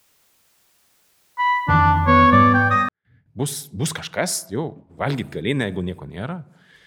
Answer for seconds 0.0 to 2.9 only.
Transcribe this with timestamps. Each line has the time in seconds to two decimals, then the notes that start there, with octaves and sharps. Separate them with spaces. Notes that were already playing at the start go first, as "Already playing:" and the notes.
1.39 B5
1.68 F2 D#3 E3 D4 A5
2.07 B3 C#5
2.32 G#2 G3 D5
2.54 G5
2.71 D#6 A#6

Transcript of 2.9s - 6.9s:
Bus, bus kažkas, jau valgyti gali, jeigu nieko nėra.